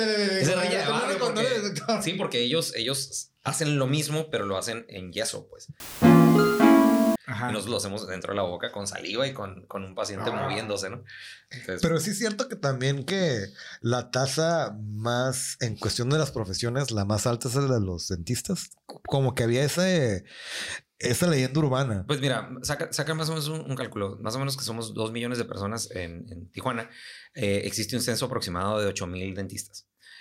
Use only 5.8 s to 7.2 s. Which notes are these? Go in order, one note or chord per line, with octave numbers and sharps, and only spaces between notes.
G2 E3 A#3 C#4 F4
G#4 F6
A3 A#3 C#4 E4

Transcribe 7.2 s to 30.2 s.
Ajá. Y nosotros lo hacemos dentro de la boca con saliva y con, con un paciente Ah. moviéndose, ¿no? Entonces, Pero sí es cierto que también que la tasa más en cuestión de las profesiones, la más alta es la de los dentistas. Como que había ese, esa leyenda urbana. Pues mira, saca, saca más o menos un, un cálculo, más o menos que somos dos millones de personas en, en Tijuana. Eh, existe un censo aproximado de 8 mil dentistas.